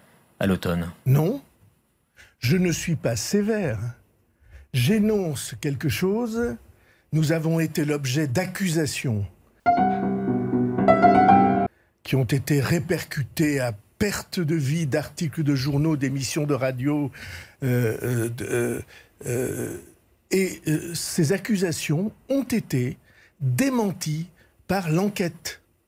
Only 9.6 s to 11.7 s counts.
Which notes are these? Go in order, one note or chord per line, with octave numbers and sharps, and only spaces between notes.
F5
C2 F#5
C2
B2
B2
C2
E5
C2 F5
F#5
C2 G5